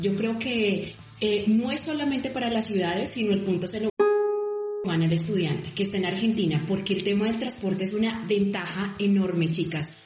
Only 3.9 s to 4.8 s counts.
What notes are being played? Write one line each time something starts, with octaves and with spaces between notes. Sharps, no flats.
G#4